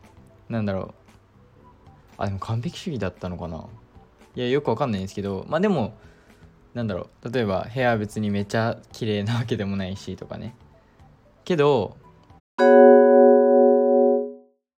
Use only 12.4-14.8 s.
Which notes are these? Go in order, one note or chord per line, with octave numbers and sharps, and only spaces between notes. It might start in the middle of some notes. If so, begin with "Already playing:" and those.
B3 F#4 G#4 C#5 F#5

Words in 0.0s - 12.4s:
なんだろう。あでも完璧主義だったのかな。いやよくわかんないんですけど。まあでもなんだろう。例えば部屋別にめっちゃ綺麗なわけでもないしとかね。けど